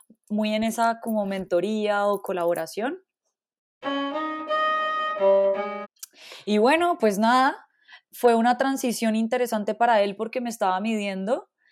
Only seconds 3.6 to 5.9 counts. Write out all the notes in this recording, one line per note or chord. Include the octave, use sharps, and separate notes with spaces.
C#4
D#4
D#5
G3
G#3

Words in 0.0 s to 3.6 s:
muy en esa como mentoría o colaboración.